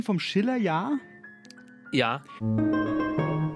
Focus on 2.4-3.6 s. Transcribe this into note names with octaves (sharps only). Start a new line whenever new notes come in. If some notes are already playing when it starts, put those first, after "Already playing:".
Already playing: A2
D#4
C5
D#4 C#5
C5
D#3 C#5